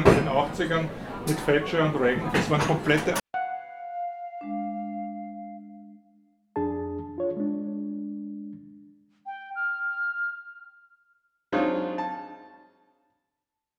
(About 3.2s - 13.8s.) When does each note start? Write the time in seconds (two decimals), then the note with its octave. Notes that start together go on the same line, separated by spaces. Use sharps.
3.34 F5 F#5
4.41 G#3 D4
6.56 F2 D4 G#4 A5
7.18 F4 C#5
7.37 G#3 D4
9.26 G5
9.56 F6
11.52 F#3 G#3 C4 D4 D#4 F4
11.98 A5